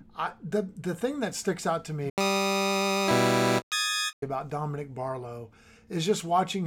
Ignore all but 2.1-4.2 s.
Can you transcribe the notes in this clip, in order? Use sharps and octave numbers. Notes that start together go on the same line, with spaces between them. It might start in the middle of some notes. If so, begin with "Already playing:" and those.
G3 D#6
B2 G3 E4
D#6 G#6 A6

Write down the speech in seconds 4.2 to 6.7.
about Dominic Barlow is just watching